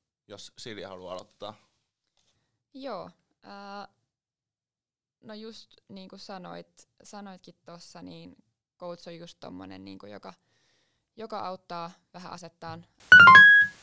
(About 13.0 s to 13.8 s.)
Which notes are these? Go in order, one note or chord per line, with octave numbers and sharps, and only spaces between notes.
F#6
F6
C6
G#6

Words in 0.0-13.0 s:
jos Silja haluaa aloittaa. Joo, äh, no just niin kuin sanoit, sanoitkin tuossa, niin coach on just tommonen, niin kuin joka, joka auttaa vähän asettaa